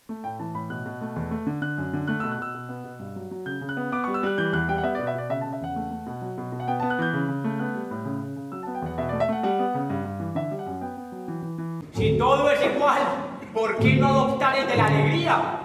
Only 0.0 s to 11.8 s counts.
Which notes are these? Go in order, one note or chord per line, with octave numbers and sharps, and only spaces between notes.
A3
A2 G5
E3 A5
A2 B5
B2 F#6
B2
A3
E2
A3
D3
D3 F#6
F#2
D3
A3 F#6
E6
B2
F#6
B2 E6
B2
B3
B2
G2
F#3
F#3
C#3 G6
C#3
F#6
B3
B3 D6
C#6
G3
E6
G3 F#6
E3 G6
E2 F#6
G3 G5
F#5
B3 E5
D5
B2
E5
B2 D5
C#3 E5
A5
C#3
E5
E2 F#5
A3
A3
B2
F#3
B2
B2
F#5
B3 G5
B3 A5
F#6
E3 G6
C#3
C#3
A3
B3 F#6
G3
A2
C#3
C#3
C#3
F#3 E6
A5
B3
G5
E2 F#5
B2 E5
D5
A3
E5
A3 F#5
G3 F#5
B3
C#3
G2
G2
E3
D3 E5
G3
F#5
F#2
B3 G5
B3
F#3
E3
E3
E3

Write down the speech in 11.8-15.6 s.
Si todo es igual, ¿por qué no adoptar el de la alegría?